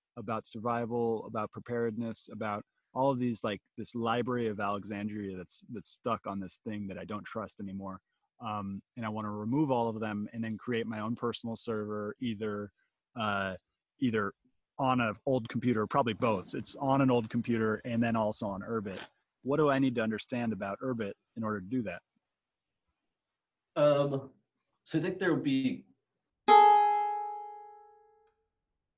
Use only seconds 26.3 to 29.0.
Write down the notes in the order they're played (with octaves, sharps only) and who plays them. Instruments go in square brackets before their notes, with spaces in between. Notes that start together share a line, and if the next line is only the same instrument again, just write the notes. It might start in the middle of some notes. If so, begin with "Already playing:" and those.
[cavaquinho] G#4 A4